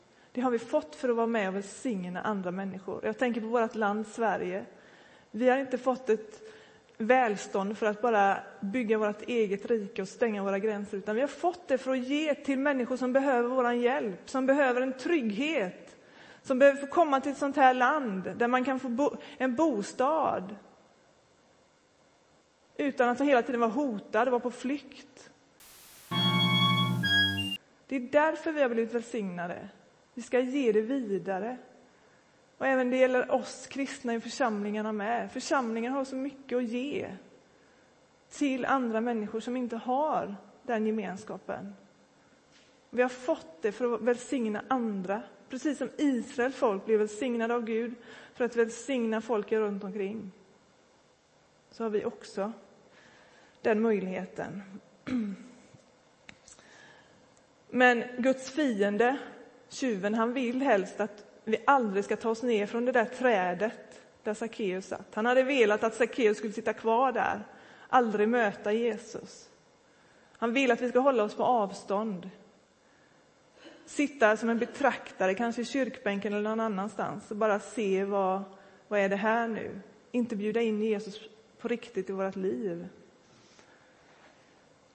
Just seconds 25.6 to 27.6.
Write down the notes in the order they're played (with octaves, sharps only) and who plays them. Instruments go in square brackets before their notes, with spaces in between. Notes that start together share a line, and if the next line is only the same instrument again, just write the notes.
[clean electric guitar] B1 F3 F4 [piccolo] C#6
[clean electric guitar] G2 [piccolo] G#6
[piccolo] F7